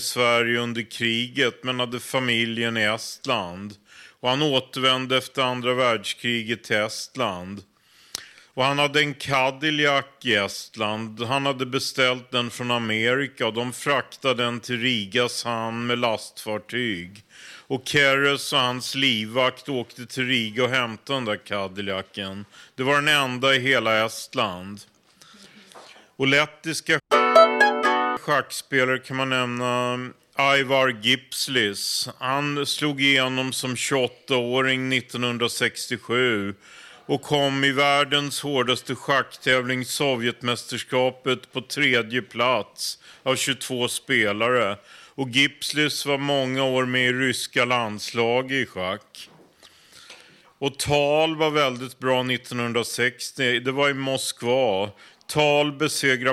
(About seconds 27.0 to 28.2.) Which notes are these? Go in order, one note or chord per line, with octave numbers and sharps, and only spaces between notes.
B3 D4 F#4 A4 D5
E5
G#5
B3 D4 F#4 A4 G#5